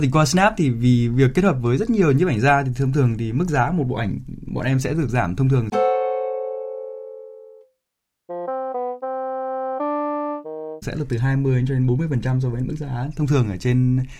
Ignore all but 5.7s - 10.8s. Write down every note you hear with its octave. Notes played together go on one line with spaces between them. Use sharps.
A4 C5 C#5 F#5 G#5
F3
C4
B3
C4
D4
D#3